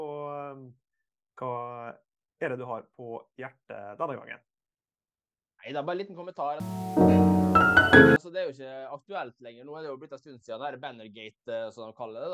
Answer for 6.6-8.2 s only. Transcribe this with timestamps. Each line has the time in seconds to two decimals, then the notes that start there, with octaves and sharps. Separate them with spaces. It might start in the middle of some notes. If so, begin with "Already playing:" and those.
Already playing: A2 F#3
6.97 F#2 D3 F#3 A#3 D#4
7.55 E6
7.61 F6
7.77 F#6
7.93 C#3 E3 A3 C4 G#6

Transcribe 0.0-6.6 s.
Og hva er det du har på hjertet denne gangen? Nei, det er bare en liten kommentar.